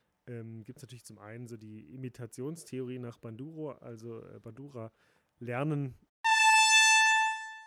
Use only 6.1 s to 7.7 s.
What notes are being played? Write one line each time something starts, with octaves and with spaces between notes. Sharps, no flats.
A5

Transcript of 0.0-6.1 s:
Ähm, Gibt es natürlich zum einen so die Imitationstheorie nach Banduro, also äh, Bandura, Lernen